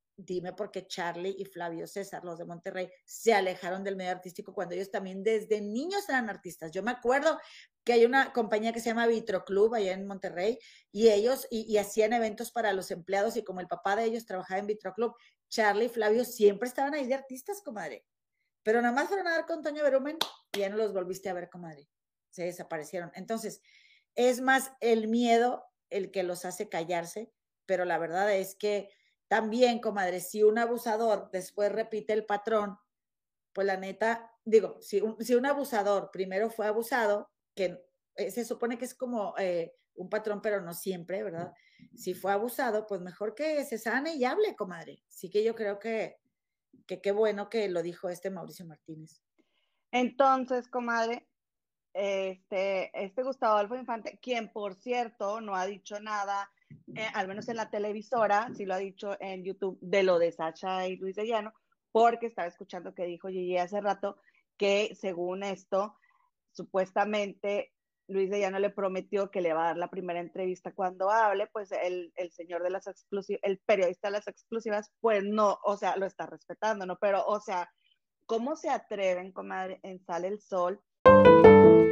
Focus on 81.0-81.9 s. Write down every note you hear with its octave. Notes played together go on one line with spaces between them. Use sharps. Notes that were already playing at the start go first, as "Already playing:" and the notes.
G2 C5
E3 A3 B4
G2 A4
E3 A3